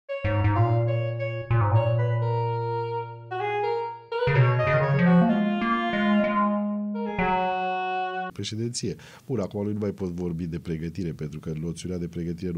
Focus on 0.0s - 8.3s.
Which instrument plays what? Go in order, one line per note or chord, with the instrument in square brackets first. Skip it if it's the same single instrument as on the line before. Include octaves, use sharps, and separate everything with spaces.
[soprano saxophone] C#5
[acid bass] G#2
G#2
[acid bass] A#2 [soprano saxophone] F5
[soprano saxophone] C#5
C#5
[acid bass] A#2
G#2
[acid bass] A#2 [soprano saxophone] C#5
[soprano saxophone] B4
A#4
F#4
G#4
A#4
A#4
B4
[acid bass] C#3 [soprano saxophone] A#4
[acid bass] B2 [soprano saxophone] C#5
[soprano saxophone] D#5
[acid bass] C#3
D#3
[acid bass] C#3 [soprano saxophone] C#5
[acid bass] F#3
F3
[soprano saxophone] F#4
[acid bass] A#3
[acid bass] G#3 [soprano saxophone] F4
[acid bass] A#3
G#3
G#3
[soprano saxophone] A#4
G#4
[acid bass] F#3 [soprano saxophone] F#4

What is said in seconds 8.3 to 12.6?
președinție. Bun, acum lui nu mai pot vorbi de pregătire, pentru că noțiunea de pregătire nu